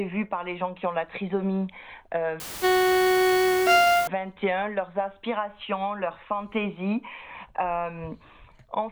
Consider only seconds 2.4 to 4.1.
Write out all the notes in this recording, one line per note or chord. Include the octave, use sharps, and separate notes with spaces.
F#4
F5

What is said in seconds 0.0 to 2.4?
est vu par les gens qui ont la trisomie euh,